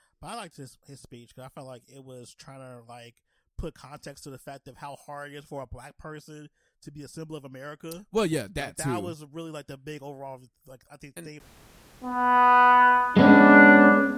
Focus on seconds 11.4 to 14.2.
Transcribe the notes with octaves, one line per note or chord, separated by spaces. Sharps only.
B3
G#3 B3 C#4 D4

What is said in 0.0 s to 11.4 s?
But I liked his his speech because I felt like it was trying to like put context to the fact of how hard it is for a black person to be a symbol of America. well, yeah, Like, that that was really like the big overall like I think thing